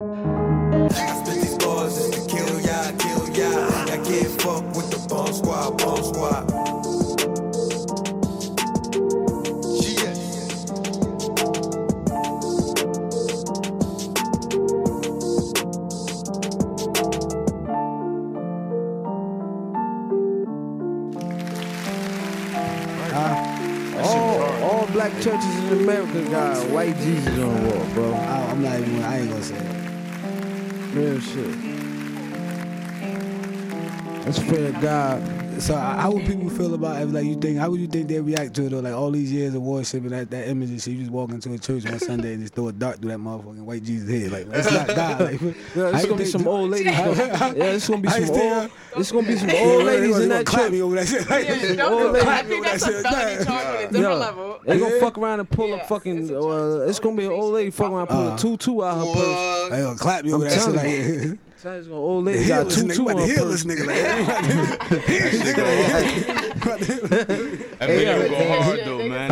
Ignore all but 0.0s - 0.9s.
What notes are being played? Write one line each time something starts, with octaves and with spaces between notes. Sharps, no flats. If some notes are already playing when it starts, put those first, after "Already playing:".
G#3
D#2
G#4
D#2
G#3 D#4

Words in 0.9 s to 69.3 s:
I spit these bars just to kill ya, kill ya. I can't fuck with the bomb squad, bomb squad. America got white Jesus on the wall, bro. I, I'm not even. I ain't gonna say it. Real shit. That's fair, God. So how how would people feel about it? Like you think? How would you think they react to it? Though, like all these years of worship and that, that image and shit. You just walk into a church on Sunday and just throw a dart through that motherfucking white Jesus head. Like that's not God. Like, Yeah, it's gonna be think- some old ladies. though. Yeah, it's gonna be some old. It's gonna be some old ladies in that clap church. over that shit. Like, Yeah, don't, lady. I think that's a felony charge on a different level. They gonna fuck around and pull Yeah, up fucking. it's a Uh, it's gonna be an old lady fucking around pulling Uh. a tutu out her purse. They gonna clap me over that shit. telling Like, It's gonna old the lady got a heelless nigga, tutu about on the her heelless purse. nigga. Like, That video go hard Yeah, though, they- man.